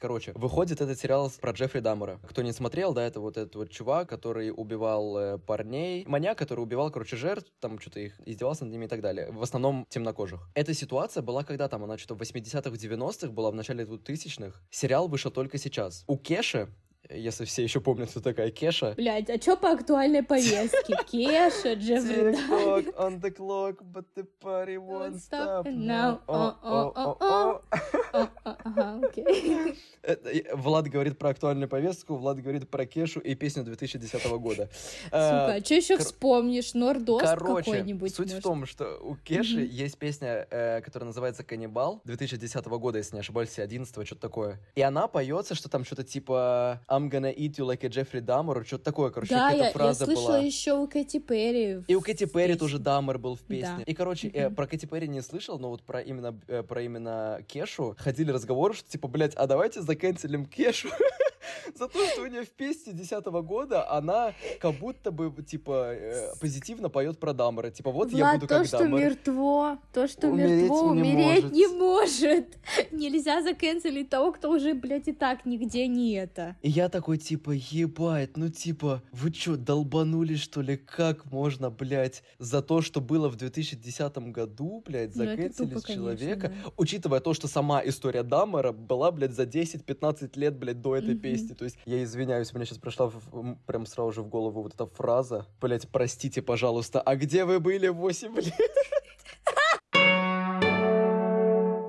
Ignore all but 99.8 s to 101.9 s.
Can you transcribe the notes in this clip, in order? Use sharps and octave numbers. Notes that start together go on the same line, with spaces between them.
F#3 C#5
A3 A4 D5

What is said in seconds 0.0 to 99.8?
Короче, выходит этот сериал про Джеффри Даммера. Кто не смотрел, да, это вот этот вот чувак, который убивал э, парней. Маньяк, который убивал, короче, жертв, там что-то их издевался над ними и так далее. В основном темнокожих. Эта ситуация была когда там? Она что-то в 80-х, 90-х была, в начале 2000-х. Сериал вышел только сейчас. У Кеши, если все еще помнят, кто такая Кеша, Блять, а чё по актуальной повестке? Кеша, Джеффри. Tick-tock on the clock, but the party won't stop now. Влад говорит про актуальную повестку, Влад говорит про Кешу и песню 2010 года. Сука, Э, а что еще вспомнишь? Нордост какой-нибудь? суть в том, что у Кеши есть песня, э, которая называется «Каннибал» 2010 года, если не ошибаюсь, 11 что-то такое. И она поется, что там что-то типа «I'm gonna eat you like a Jeffrey Dahmer», что-то такое, короче, Да, какая-то я, я фраза слышала была. еще у Кэти Перри. И у Кэти Перри песне. тоже Даммер был в песне. Да. И, короче, э, Мгм. про Кэти Перри не слышал, но вот про именно, э, про именно Кешу ходили разговоры, что типа, блядь, а давайте заканцелим Кешу за то, что у нее в песне 10 года она как будто бы, типа, э, позитивно поет про Даммера. Типа, вот я буду то, как что Даммер. мертво, то, что Умереть мертво, не умереть может. не может. Нельзя заканцелить того, кто уже, блядь, и так нигде не это. И я такой, типа, ебать, ну, типа, вы чё, долбанулись, что ли? Как можно, блядь, за то, что было в 2010 году, блядь, Ну, заканцелить тупо, конечно, человека? да. Учитывая то, что сама история Даммера была, блядь, за 10-15 лет, блядь, до этой Мгм. песни. То есть, я извиняюсь, у меня сейчас пришла в- прям сразу же в голову вот эта фраза. Блядь, простите, пожалуйста, а где вы были 8 лет?